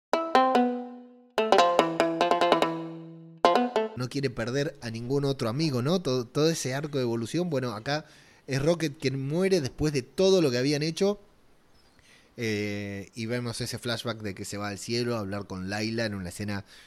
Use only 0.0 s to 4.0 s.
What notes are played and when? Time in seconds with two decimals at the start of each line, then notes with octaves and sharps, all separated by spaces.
0.13 E4
0.35 C4
0.55 B3
1.38 A3
1.52 G3
1.58 F3
1.79 E3
2.00 E3
2.21 F3
2.31 F3
2.41 F3
2.52 E3
2.62 E3
3.45 F3
3.55 B3
3.76 A3